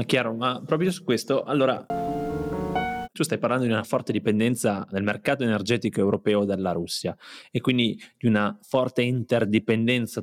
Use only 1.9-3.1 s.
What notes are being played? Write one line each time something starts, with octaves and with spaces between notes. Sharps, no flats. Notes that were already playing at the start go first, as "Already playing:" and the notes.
Already playing: C#3 F3 A3 F5
D3
D#2
F#3
A#3 F#5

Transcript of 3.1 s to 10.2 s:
tu stai parlando di una forte dipendenza del mercato energetico europeo dalla Russia e quindi di una forte interdipendenza